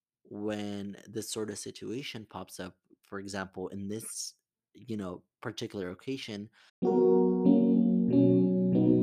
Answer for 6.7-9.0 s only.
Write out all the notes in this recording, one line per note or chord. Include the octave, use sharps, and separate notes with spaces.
F#3 B3 F#4 A#4
F#3 A#3 C#4
B2 F#3 C#4
B2 F#3 B3 D#4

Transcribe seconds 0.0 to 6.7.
when this sort of situation pops up, for example, in this, you know, particular occasion